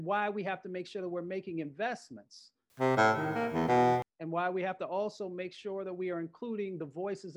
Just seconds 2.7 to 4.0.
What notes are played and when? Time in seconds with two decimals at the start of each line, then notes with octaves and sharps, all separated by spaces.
2.80 C3
2.97 A2
3.17 D#3
3.35 A#3
3.53 E2
3.68 B2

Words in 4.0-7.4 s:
and why we have to also make sure that we are including the voices